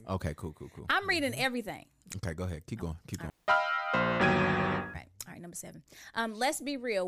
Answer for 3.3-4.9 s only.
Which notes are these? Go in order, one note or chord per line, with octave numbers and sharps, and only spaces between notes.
D#5 F5 G5 B5 E6 F6
A#1 C5
G1 D#2 F#3 G5 G#6 D#7